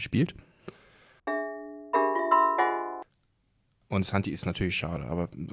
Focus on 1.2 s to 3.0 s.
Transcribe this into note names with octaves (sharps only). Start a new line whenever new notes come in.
D4 G#4 E5
D4 G4 G#4 A#4 E5 B5
F4 E5
E5 B5 C6 E6
F4 G#4 C5 D#5 F#5 G#5